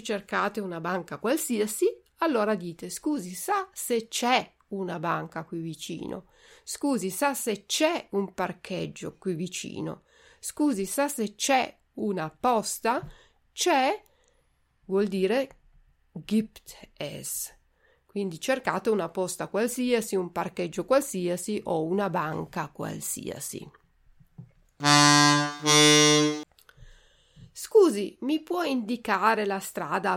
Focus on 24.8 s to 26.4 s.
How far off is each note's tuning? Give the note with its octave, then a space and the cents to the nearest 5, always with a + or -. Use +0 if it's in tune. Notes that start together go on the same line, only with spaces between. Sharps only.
D3 -5
D3 +40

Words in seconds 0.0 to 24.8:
cercate una banca qualsiasi, allora dite scusi, sa se c'è una banca qui vicino? Scusi, sa se c'è un parcheggio qui vicino? Scusi, sa se c'è una posta? C'è vuol dire gibt es. Quindi cercate una posta qualsiasi, un parcheggio qualsiasi o una banca qualsiasi.